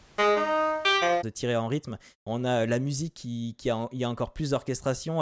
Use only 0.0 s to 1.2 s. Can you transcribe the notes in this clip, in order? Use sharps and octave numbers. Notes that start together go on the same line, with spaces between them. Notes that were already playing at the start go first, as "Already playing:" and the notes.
G#3
D#4
G4
F3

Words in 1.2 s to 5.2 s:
de tirer en rythme, on a la musique qui, a, y a encore plus d'orchestration.